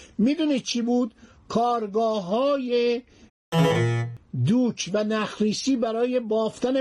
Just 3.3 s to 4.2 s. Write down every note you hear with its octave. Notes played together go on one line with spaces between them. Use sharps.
E3
C#3
E3
A2
A#2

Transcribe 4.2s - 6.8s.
دوک و نخریسی برای بافتن